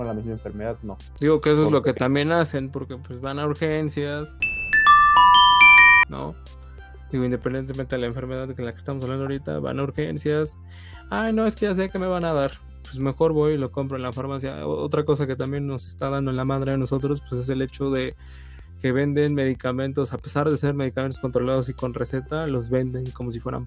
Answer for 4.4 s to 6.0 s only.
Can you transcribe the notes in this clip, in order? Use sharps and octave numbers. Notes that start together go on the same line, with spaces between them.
E7
A6
D6
B5
G7
D7
A#6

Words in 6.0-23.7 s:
¿no? Digo, independientemente de la enfermedad de la que estamos hablando ahorita, van a urgencias. Ay, no, es que ya sé que me van a dar pues mejor voy y lo compro en la farmacia. Otra cosa que también nos está dando en la madre a nosotros, pues es el hecho de que venden medicamentos, a pesar de ser medicamentos controlados y con receta, los venden como si fueran